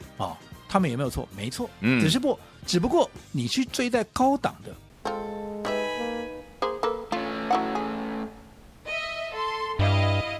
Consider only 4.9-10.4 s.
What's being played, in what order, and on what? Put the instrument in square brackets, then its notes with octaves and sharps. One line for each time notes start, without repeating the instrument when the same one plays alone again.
[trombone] G#3 [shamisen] C4 F4 [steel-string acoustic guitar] A4
[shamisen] G3 C#5 E5 [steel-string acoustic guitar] D#4 B4 [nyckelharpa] G#5 B5
[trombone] A#3
[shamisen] A#3 G#4 C5
A#3 A4 B4
[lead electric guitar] A3 C#4 [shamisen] F4
[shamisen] F#3 E4 F#5
G#4
[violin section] D#5 E5
A4 C6
[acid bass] G2 [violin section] E4 D#5 F5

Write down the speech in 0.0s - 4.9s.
哦，他们有没有错？没错，嗯，只是不，只不过你去追在高档的。